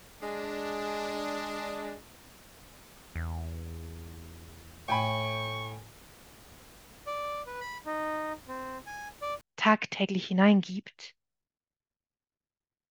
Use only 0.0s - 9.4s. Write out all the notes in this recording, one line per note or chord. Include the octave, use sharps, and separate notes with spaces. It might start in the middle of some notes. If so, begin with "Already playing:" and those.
G#3 D4
E2
A2 G5 G#5 B5 C#6
D5
B4
B5
D#4
C4
G#5
D5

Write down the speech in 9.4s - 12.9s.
tagtäglich hineingibt